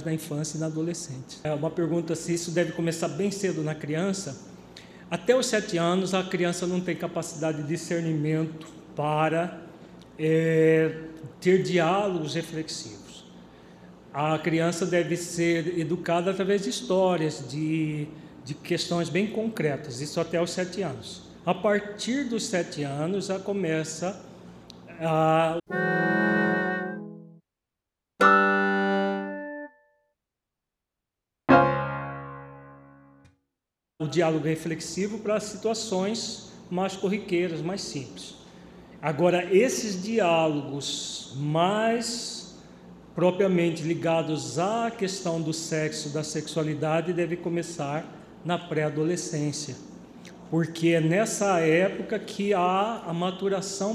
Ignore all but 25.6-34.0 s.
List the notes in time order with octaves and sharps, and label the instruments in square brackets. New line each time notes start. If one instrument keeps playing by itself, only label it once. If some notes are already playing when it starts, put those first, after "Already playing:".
[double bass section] E3 G#3 [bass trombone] F#3 [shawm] F#4 [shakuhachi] C5
[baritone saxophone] G3 [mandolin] D4 [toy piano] B4 D6 E6
[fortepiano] C#2 C#4 C5 F5